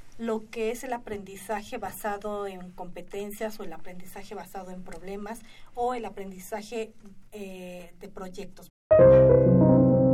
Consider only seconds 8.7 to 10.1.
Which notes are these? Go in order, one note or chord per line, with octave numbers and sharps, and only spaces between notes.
D#5
C2 C5
B4
C3 F#3
D#4
C4
D#4
C4